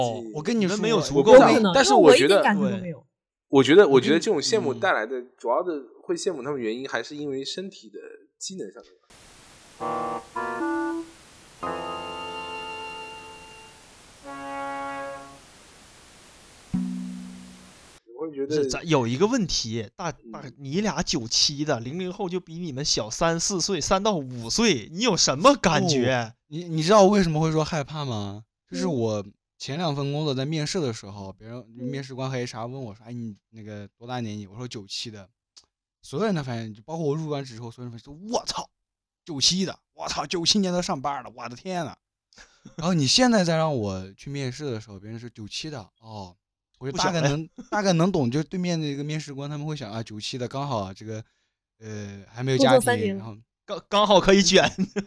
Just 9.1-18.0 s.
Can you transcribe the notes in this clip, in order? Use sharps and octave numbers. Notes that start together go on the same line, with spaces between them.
A#2 D#3 E3
B2 A#3 F4 B5
D4 E4
F2 E3 A4 C6 D#6 F6
C#3 C#4
F#3 B3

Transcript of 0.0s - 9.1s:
我跟你们没有足够老，但是我觉得。我觉得，我觉得这种羡慕嗯带来的主要的会羡慕他们原因，还是因为身体的机能上面。